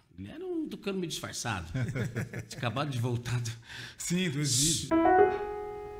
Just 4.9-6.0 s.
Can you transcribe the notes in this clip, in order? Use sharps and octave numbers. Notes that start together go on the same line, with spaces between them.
E4
F#4
G#4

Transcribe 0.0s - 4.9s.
Ele era um tucano meio disfarçado. Acabado de voltar do, Sim, do exílio.